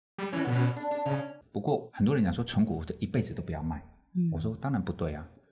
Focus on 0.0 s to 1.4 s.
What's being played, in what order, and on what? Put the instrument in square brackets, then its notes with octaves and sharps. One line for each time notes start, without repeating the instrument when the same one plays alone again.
[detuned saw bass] G3
[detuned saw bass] E3 [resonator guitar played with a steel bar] C#4
[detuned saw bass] B2 [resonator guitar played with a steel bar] B3
[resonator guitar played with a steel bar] C#4
D4
D4
[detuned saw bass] C#3 [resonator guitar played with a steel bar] C#4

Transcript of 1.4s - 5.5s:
不过很多人讲说存股这一辈子都不要卖，我说当然不对啊。